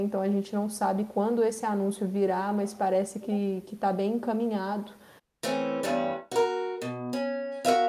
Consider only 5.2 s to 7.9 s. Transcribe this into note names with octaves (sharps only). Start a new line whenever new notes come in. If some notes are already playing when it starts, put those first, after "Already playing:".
E3 A3 C4 C#4
E2 G2 G3 C#4 D4
F#4 A#4
B2
C#4
F#4 A#4 E5 F5